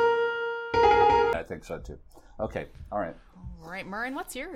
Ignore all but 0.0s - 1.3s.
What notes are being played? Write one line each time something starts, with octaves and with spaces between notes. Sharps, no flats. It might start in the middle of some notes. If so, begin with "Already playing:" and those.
Already playing: A#4
A#4
G#4
A#4
G#4
A#4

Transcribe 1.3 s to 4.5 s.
Yeah, I think so too. Okay. All right. All right, Murrin, what's yours?